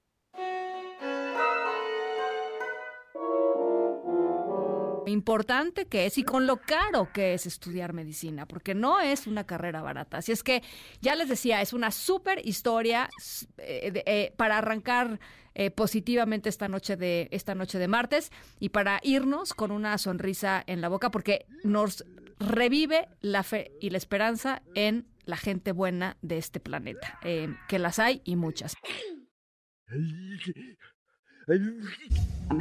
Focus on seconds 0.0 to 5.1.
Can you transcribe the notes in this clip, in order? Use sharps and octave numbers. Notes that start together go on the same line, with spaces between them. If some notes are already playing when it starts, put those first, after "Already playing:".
F#4
C#4 B4 A5
A#4 B4 D#5 F5 E6
A4 F#5 C6
C5
B4
E4 F4 A#4 C#5
G#3 C#4 D4 E4 F4 A#4
E2 E3 F3 B3 F4
D#2 E3 F#3 G3 G4 G#4